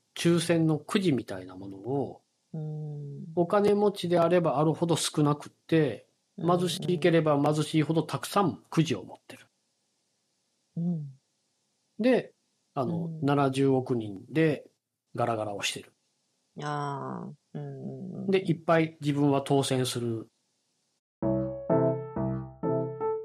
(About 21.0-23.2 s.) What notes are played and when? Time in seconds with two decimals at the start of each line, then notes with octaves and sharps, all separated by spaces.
21.23 C2 C#5
21.69 C3 E3 A4
22.16 C2
22.63 C3 E3 A4
23.00 A4